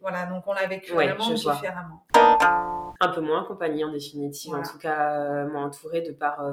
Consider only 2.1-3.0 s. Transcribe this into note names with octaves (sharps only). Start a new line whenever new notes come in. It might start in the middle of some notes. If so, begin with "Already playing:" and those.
A#3 B3 D4 D#4
D3 F3